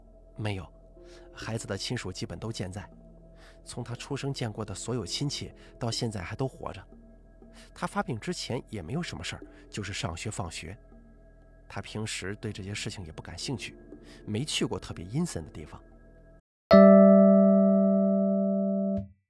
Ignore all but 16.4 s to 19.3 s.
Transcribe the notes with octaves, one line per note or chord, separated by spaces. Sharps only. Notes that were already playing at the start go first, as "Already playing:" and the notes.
G3 D5 E5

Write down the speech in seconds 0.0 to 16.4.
：“没有，孩子的亲属基本都健在，从他出生见过的所有亲戚到现在还都活着。他发病之前也没有什么事儿，就是上学放学。他平时对这些事情也不感兴趣。”没去过特别阴森的地方。